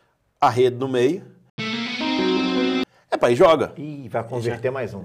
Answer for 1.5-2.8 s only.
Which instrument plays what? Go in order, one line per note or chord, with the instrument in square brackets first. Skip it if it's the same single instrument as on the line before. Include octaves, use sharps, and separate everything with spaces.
[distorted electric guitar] A3
A#3
B3
[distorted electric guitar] C4 [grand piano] D#4
[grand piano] F#3
F#3
B3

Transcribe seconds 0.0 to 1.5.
a rede no meio.